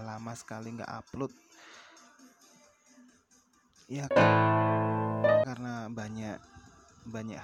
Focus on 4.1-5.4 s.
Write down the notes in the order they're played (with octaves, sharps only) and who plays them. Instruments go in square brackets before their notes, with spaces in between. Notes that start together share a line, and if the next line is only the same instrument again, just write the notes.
[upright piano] C#5
[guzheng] A2 E3 A3 [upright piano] C5 D5
[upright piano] D5
D#5